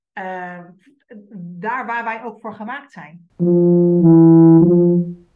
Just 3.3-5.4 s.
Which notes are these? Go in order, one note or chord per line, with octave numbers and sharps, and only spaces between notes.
F3
E3
F3